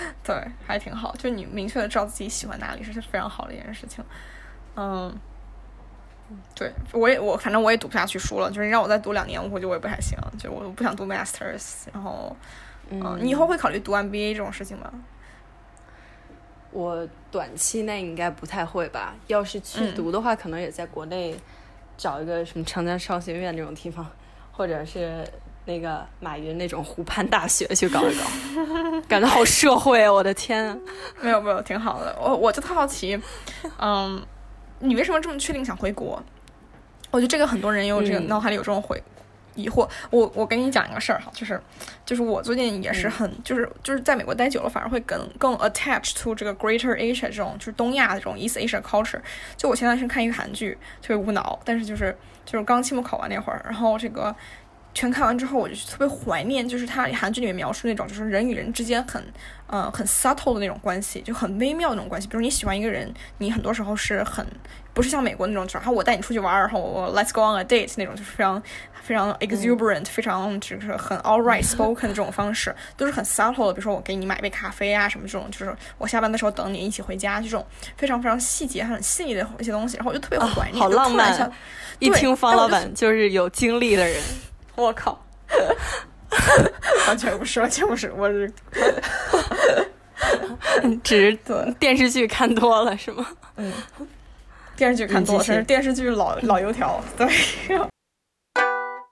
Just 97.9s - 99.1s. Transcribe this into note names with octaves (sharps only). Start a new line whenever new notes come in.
B3 G4 B4